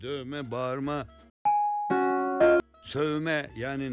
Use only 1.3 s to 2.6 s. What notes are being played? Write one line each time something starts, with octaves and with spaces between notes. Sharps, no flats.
G#5
C#4 F#4
F4 D#5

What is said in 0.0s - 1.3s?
dövme, bağırma,